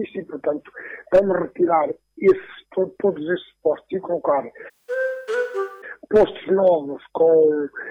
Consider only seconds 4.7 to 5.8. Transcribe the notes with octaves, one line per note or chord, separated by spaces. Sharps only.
B4
C5
A4
B4
G4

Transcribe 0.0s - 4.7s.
isso, e portanto vamos retirar todos esses postos e colocar